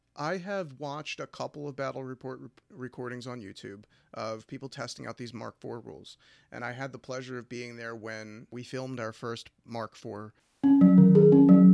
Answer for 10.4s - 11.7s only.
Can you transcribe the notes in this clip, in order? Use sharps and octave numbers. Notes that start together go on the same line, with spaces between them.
C#4
F#3
D#3
G#4
C#4
F#3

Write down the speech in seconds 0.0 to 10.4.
I have watched a couple of battle report re- recordings on YouTube of people testing out these Mark IV rules, and I had the pleasure of being there when we filmed our first Mark IV